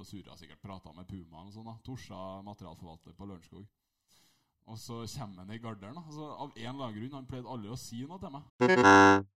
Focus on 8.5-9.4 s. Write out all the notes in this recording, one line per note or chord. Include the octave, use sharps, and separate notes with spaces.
B2
F#3
B2
G2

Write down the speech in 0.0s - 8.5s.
og surra, sikkert prata med Puma og sånn. da Torsa materialforvalter på Lørenskog. Og så kommer han i garderen. Altså, av en eller annen grunn, han pleide aldri å si noe til meg.